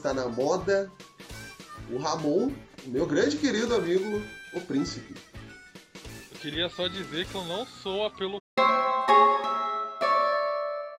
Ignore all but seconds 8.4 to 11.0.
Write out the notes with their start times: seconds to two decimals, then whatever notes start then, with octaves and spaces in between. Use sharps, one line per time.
8.57 C5 C#5 E5 G5
9.08 G#4 C#5 A#5
9.44 E5
10.01 C#5 D5 E5